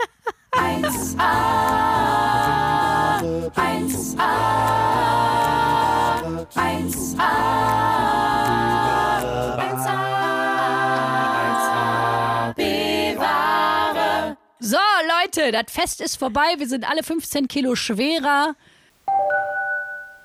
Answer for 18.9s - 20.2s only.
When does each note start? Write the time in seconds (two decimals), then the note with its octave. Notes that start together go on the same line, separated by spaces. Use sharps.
19.08 G5
19.19 D5
19.30 F#6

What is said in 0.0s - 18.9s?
1a, 1a, 1a, 1a, Leute, das Fest ist vorbei. Wir sind alle 15 Kilo schwerer.